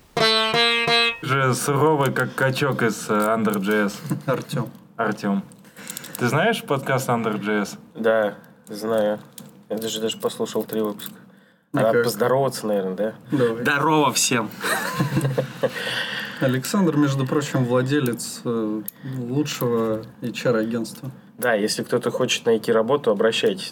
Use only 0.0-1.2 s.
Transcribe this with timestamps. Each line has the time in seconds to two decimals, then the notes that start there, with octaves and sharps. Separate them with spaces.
0.17 A#3
0.20 A3
0.54 A#3
0.87 A#3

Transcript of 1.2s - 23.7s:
же суровый, как Качок из э, Under.js. Артем. Артем. Ты знаешь подкаст Under.js? Да, знаю. Я даже, даже послушал три выпуска. Ну Надо поздороваться, наверное, да? Давай. Здорово всем. Александр, между прочим, владелец э, лучшего HR-агентства. Да, если кто-то хочет найти работу, обращайтесь.